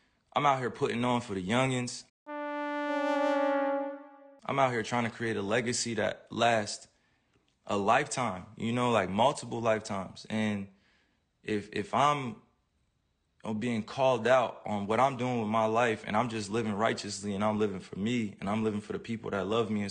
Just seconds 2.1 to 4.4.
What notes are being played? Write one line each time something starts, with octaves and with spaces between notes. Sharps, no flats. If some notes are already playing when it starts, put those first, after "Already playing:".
D4
C#4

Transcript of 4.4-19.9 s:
I'm out here trying to create a legacy that lasts a lifetime, you know, like multiple lifetimes. And if, if I'm being called out on what I'm doing with my life and I'm just living righteously and I'm living for me and I'm living for the people that love me and